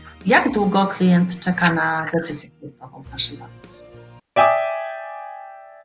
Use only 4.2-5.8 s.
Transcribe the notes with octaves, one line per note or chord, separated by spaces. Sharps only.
D5 E5 G5 G#5 D6 D#6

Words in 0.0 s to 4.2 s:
Jak długo klient czeka na decyzję kredytową w naszym banku?